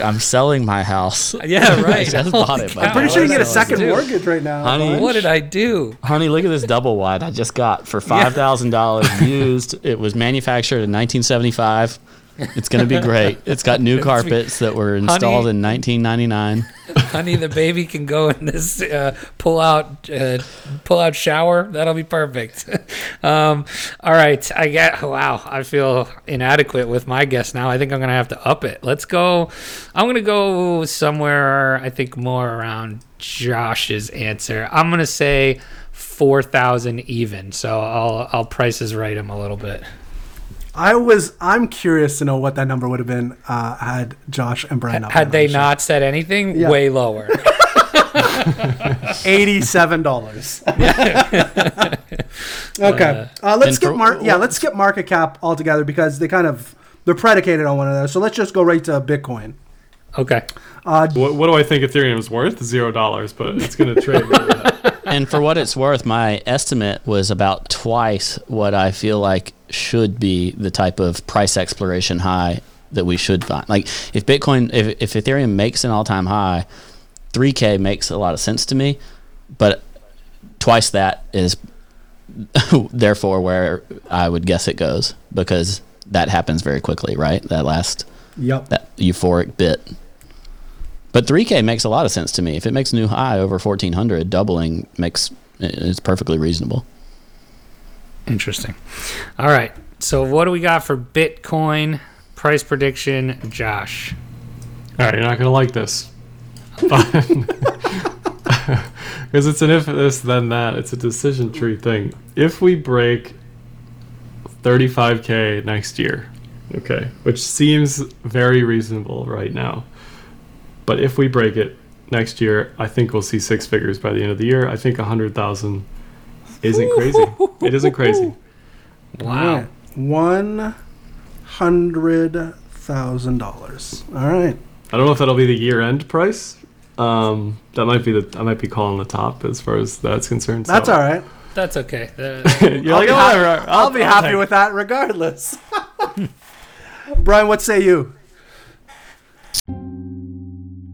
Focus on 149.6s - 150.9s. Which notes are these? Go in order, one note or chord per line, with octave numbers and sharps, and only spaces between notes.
F#2 C4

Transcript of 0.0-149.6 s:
I'm selling my house. Yeah, right. I just Holy bought it, cow. but- I'm pretty sure you What get a did I second do? mortgage right now. Honey, What did I do? Honey, look at this double wide I just got for five thousand dollars used. It was manufactured in 1975. It's gonna be great. It's got new carpets that were installed Honey. in 1999. Honey, the baby can go in this uh, pull out uh, pull out shower. That'll be perfect. um, all right, I get. Wow, I feel inadequate with my guess now. I think I'm gonna have to up it. Let's go. I'm gonna go somewhere. I think more around Josh's answer. I'm gonna say four thousand even. So I'll I'll prices right him a little bit. I was. I'm curious to know what that number would have been uh, had Josh and Brian not Had they on the show. not said anything, Yeah. way lower. eighty-seven dollars. okay, uh, let's And skip mar- Yeah, let's skip market cap altogether because they kind of they're predicated on one another. So let's just go right to Bitcoin. okay. What, what do I think Ethereum's worth? Zero dollars, but it's going to trade. and for what it's worth, my estimate was about twice what I feel like should be the type of price exploration high that we should find. Like if Bitcoin, if, if Ethereum makes an all-time high, 3K makes a lot of sense to me, but twice that is therefore where I would guess it goes because that happens very quickly, right? That last Yep. that euphoric bit. But 3K makes a lot of sense to me. If it makes a new high over 1400, doubling makes it's perfectly reasonable. Interesting. All right. So what do we got for Bitcoin price prediction, Josh? All right, you're not going to like this. Because it's an if this, then that. It's a decision tree thing. If we break 35K next year, Okay, which seems very reasonable right now. But if we break it next year, I think we'll see six figures by the end of the year. I think a hundred thousand isn't crazy. It isn't crazy. Wow. One hundred thousand dollars. All right. I don't know if that'll be the year-end price. Um, that might be the I might be calling the top as far as that's concerned. That's so- all right. That's okay. Uh, You're like, be "Oh, hap- whatever, I'll, be I'll happy take with that regardless. Brian, what say you?